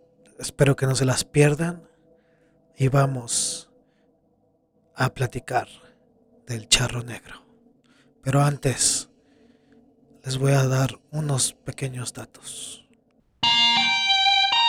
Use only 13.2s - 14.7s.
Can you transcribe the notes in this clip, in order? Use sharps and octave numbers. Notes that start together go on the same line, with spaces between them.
A#3
G5
A#5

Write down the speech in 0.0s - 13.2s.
espero que no se las pierdan y vamos a platicar del charro negro. Pero antes les voy a dar unos pequeños datos